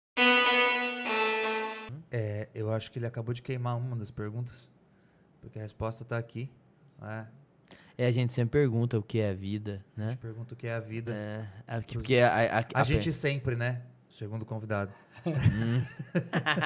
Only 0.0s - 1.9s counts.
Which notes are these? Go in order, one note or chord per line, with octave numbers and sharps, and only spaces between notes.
B3
B3
A3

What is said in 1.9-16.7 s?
É, eu acho que ele acabou de queimar uma das perguntas. Porque a resposta está aqui. Né? É, a gente sempre pergunta o que é a vida, né? A gente pergunta o que é a vida. É, é porque a, a, a, a gente sempre, né? Segundo convidado. Hum.